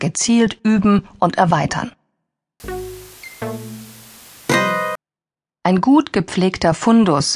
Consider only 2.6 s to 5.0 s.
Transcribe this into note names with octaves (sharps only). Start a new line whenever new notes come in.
G#1 F#4
C7
A#2 A3
C3 F3 G3 B4 C5 D#5